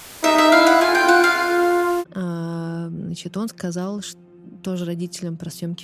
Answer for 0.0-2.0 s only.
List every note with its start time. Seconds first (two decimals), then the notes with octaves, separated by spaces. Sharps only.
0.23 D#4 E5
0.38 E5
0.52 E4 F5
0.67 F#5
0.81 F4 G#5
0.95 G5
1.09 F4 F#5
1.24 F5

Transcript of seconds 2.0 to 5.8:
А, значит, он сказал что, тоже родителям про съемки